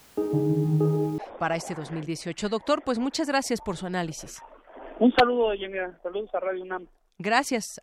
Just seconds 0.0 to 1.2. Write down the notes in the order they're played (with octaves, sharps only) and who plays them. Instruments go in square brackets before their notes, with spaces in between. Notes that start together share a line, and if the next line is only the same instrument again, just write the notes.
[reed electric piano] D#4 [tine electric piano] G#4
[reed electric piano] D3
D#3
D#3
[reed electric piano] D#4 [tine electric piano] G#4